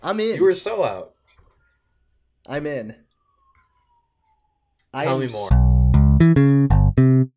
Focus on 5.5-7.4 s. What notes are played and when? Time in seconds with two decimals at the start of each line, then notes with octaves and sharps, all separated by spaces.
5.51 B1
5.94 C#2
6.20 E3
6.36 C#3
6.70 G1
6.98 C3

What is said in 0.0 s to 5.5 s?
I'm in. You were so out. I'm in. I Tell am me more.